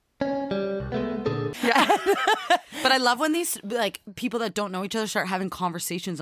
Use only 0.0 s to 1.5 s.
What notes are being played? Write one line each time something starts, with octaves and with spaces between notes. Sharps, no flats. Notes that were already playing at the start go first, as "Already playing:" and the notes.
C#4
G3
C2
G#3 A3 B3
A#2 D3 G#4 A4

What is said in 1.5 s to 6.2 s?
Yeah. but I love when these like people that don't know each other start having conversations